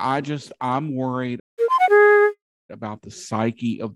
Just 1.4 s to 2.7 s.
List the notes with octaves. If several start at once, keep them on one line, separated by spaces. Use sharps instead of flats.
A#4
C6
F#5
G#4